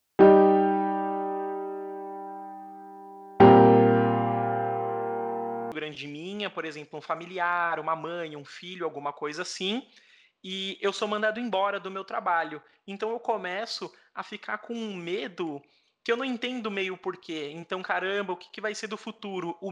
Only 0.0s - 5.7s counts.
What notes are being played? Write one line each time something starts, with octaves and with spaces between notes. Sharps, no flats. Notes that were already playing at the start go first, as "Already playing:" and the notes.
G3 D#4 G4
A#2 G3 C4 G4 A#4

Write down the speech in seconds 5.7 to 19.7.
grande de minha, por exemplo, um familiar, uma mãe, um filho, alguma coisa assim, e eu sou mandado embora do meu trabalho. Então eu começo a ficar com medo que eu não entendo meio porquê. Então, caramba, o que, que vai ser do futuro? O